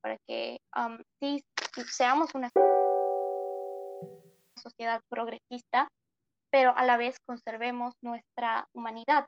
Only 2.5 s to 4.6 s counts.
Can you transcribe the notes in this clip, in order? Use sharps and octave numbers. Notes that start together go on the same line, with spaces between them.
G4 B4 C#5 F#5 G5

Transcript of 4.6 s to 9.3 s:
sociedad progresista, pero a la vez conservemos nuestra humanidad,